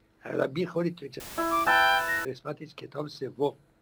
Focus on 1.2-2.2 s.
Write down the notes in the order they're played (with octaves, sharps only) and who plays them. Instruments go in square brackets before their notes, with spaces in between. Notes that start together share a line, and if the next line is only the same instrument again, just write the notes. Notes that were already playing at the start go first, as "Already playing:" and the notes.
[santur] E4
[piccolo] D6
[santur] B4 E5 A5 [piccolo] G5
[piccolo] A#6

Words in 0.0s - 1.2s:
حالا بیخورید تو